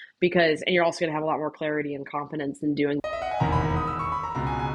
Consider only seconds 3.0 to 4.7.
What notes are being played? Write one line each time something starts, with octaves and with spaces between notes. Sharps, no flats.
D#5
E5
F#5
G#5
E1 D#2 D#3 A#5
B5
D#6
E6
C#6
B5
A#5
C#2 B2 A#5
G#5
G#5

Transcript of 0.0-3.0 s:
because and you're also going to have a lot more clarity and confidence in doing